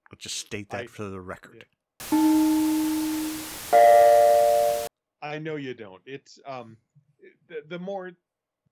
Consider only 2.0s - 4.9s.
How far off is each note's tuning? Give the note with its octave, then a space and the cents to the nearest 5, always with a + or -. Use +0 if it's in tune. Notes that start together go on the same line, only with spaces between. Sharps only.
D#4 +0 A5 +0
A#4 -25 D5 +0 F5 +5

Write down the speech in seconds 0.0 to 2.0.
I'll just state that I- for the record.